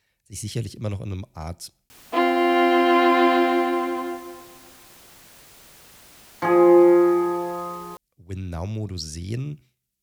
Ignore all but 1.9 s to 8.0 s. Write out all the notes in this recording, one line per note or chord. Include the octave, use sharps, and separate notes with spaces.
C4 F4
F3 G#4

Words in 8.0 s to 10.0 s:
Win-Now-Modus sehen.